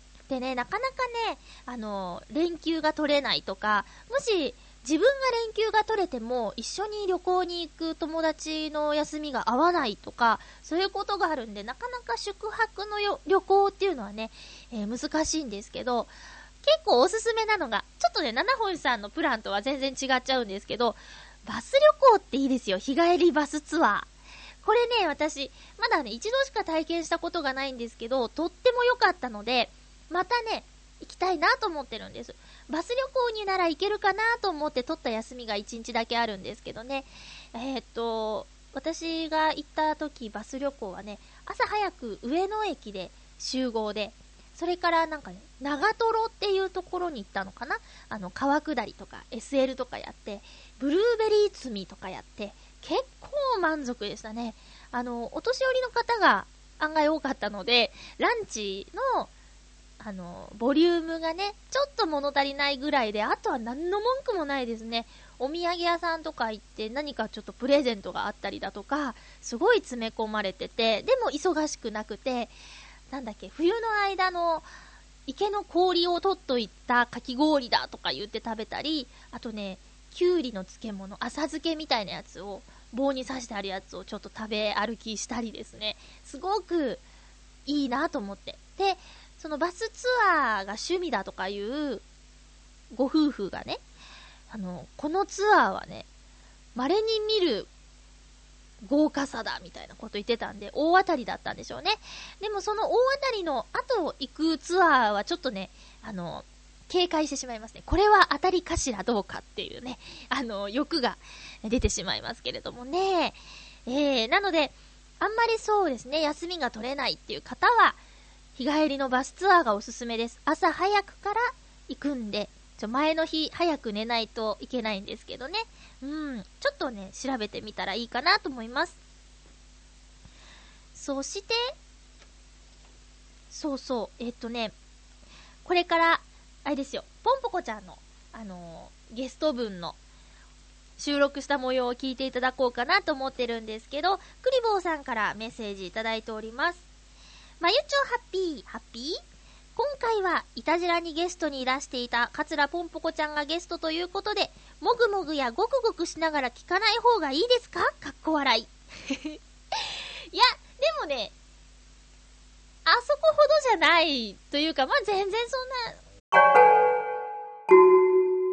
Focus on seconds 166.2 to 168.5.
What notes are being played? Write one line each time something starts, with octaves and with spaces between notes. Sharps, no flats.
C#5 D5 F#5 G#5 A#5 C#6
A4 B4 F#5 G#5 A5
E4 F#4 A5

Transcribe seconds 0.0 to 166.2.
でね、なかなかね、あの、連休が取れないとか、もし、自分が連休が取れても、一緒に旅行に行く友達の休みが合わないとか、そういうことがあるんで、なかなか宿泊のよ旅行っていうのはね、えー、難しいんですけど、結構おすすめなのが、ちょっとね、七本さんのプランとは全然違っちゃうんですけど、バス旅行っていいですよ。日帰りバスツアー。これね、私、まだね、一度しか体験したことがないんですけど、とっても良かったので、またね、行きたいなと思ってるんです。バス旅行になら行けるかなと思って取った休みが1日だけあるんですけどね。えー、っと、私が行った時バス旅行はね、朝早く上野駅で集合で、それからなんかね、長瀞っていうところに行ったのかな あの、川下りとか SL とかやって、ブルーベリー摘みとかやって、結構満足でしたね。あの、お年寄りの方が案外多かったので、ランチのあの、ボリュームがね、ちょっと物足りないぐらいで、あとは何の文句もないですね。お土産屋さんとか行って何かちょっとプレゼントがあったりだとか、すごい詰め込まれてて、でも忙しくなくて、なんだっけ、冬の間の池の氷を取っといたかき氷だとか言って食べたり、あとね、きゅうりの漬物、浅漬けみたいなやつを、棒に刺してあるやつをちょっと食べ歩きしたりですね。すごくいいなと思って。で、そのバスツアーが趣味だとかいうご夫婦がね、あの、このツアーはね、稀に見る豪華さだみたいなこと言ってたんで、大当たりだったんでしょうね。でもその大当たりの後行くツアーはちょっとね、あの、警戒してしまいますね。これは当たりかしらどうかっていうね、あの、欲が出てしまいますけれどもね。えー、なので、あんまりそうですね、休みが取れないっていう方は、日帰りのバスツアーがおすすめです。朝早くから行くんで、ちょ、前の日早く寝ないといけないんですけどね。うん、ちょっとね、調べてみたらいいかなと思います。そして、そうそう、えっとね、これから、あれですよ、ポンポコちゃんの、あのー、ゲスト分の収録した模様を聞いていただこうかなと思ってるんですけど、クリボーさんからメッセージいただいております。まゆちょハッピー、ハッピー？今回は、いたじらにゲストにいらしていた、桂ぽんぽこちゃんがゲストということで、もぐもぐやごくごくしながら聞かない方がいいですか？かっこ笑い。いや、でもね、あそこほどじゃないというか、まあ、全然そんな